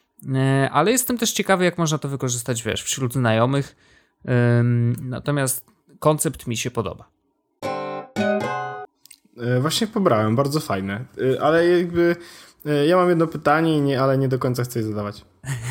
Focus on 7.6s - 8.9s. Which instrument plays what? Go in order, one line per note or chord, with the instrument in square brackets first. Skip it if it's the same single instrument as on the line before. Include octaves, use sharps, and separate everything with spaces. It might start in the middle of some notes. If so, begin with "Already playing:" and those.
[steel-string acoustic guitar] D3 G3 C4
[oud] G#3 G4 D#5 [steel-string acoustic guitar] F#5
[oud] C3 C5 [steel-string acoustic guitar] G#4 F#5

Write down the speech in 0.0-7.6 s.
E, ale jestem też ciekawy, jak można to wykorzystać, wiesz, wśród znajomych. Natomiast koncept mi się podoba.